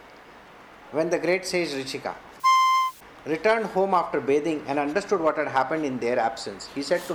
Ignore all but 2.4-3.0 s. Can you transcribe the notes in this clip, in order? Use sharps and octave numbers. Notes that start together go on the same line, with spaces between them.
C6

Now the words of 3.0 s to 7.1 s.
returned home after bathing and understood what had happened in their absence, he said to